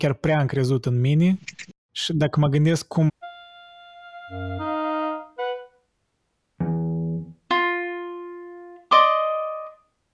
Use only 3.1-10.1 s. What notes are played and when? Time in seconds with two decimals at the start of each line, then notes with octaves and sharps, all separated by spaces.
3.23 F5
4.30 F#2
4.59 D#4
5.39 B4 F#5
6.60 E2
7.51 F4
8.91 D5 D#5 C6 D6